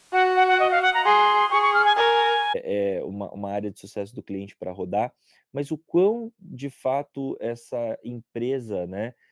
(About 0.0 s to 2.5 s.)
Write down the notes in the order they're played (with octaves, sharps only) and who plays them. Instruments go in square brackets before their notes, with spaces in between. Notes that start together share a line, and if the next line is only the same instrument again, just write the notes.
[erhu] F#4 [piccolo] F#5
[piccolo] F#5
F#5
D#5
F5
F#5
A#5
[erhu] G#4 [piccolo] C6
[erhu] G#4 [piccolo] C#6
[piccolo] C#6
F6
G#5
[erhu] A#4 [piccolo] G#5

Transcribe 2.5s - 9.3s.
uma, uma, área de sucesso do cliente para rodar, mas o quão de fato essa empresa né,